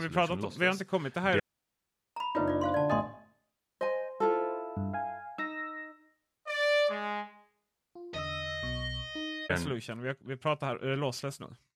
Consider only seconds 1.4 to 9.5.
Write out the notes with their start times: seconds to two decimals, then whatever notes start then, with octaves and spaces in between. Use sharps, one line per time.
2.16 A#5 B5
2.35 F#1 D4 D#4 F4 B4
2.48 F4 D5
2.61 C5 F5 C6
2.74 D3 D5 A5
2.90 A1 D#5 G#5 C6 D#6
3.81 C5 D#5 G#5
4.20 E4 F4 A4
4.77 G2
4.94 F5 G#5
5.38 D#4 E6 A#6
6.47 D5
6.89 G#3
7.95 F4
8.14 E2 D3 D#5 E6
8.63 B1 B2 C#6
9.15 D#4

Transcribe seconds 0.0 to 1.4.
vi, pratar, vi har inte kommit till high den...